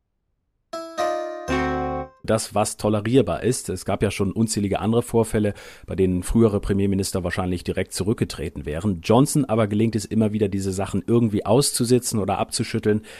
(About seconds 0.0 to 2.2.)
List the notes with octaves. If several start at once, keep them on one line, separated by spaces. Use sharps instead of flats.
E4
D#4 F4 D5
D2 C4 F#4 C5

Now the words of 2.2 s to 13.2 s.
das, was tolerierbar ist. Es gab ja schon unzählige andere Vorfälle, bei denen frühere Premierminister wahrscheinlich direkt zurückgetreten wären. Johnson aber gelingt es immer wieder, diese Sachen irgendwie auszusitzen oder abzuschütteln.